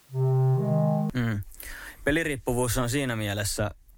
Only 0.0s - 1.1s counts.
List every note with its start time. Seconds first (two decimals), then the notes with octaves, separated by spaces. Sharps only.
0.10 C3
0.56 D#3 G#3